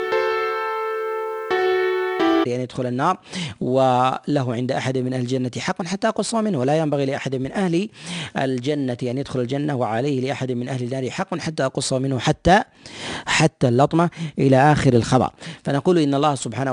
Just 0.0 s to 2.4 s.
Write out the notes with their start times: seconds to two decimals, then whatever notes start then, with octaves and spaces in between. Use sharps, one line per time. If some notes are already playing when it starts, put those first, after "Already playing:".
Already playing: F#4 A4
0.12 A4 C5
1.51 F#4 A4
2.20 E4 G4